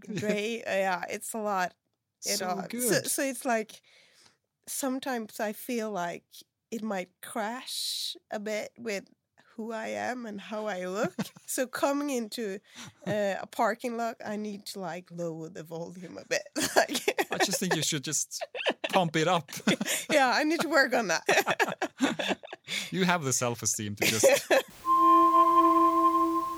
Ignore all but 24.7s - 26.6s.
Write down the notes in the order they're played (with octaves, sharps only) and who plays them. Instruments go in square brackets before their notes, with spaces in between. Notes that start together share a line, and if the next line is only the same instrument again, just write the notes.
[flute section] E4 C6